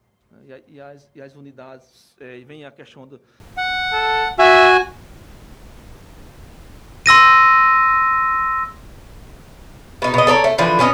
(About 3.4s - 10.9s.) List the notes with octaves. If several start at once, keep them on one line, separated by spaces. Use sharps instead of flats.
F#5
A4
F#4 E5 G#5
C6 E6 A#6 D#7
B2 D#4
B2 D#5
A4 C#5 D5 A#5
A3
D3 E3 F3 D4
B2 C#4 A4 D#5